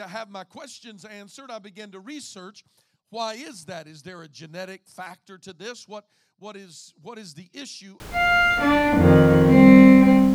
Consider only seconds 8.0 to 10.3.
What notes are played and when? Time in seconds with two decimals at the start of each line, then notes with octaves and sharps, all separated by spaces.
8.14 F5
8.61 D4
8.96 F2 D#3
9.48 G3 C4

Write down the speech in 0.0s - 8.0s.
to have my questions answered i began to research why is that? Is there a genetic factor to this? What what is what is the issue